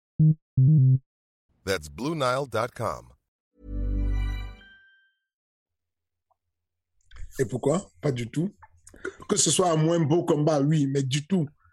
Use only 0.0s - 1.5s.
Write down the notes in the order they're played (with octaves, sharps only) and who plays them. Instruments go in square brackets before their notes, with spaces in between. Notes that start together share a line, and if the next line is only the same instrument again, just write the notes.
[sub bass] D#3
C3
D#3
C3